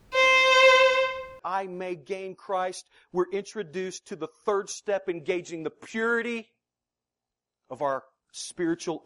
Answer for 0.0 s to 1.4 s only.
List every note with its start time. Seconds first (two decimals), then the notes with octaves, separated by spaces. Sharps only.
0.14 C5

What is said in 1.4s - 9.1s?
I may gain Christ. We're introduced to the third step engaging the purity of our spiritual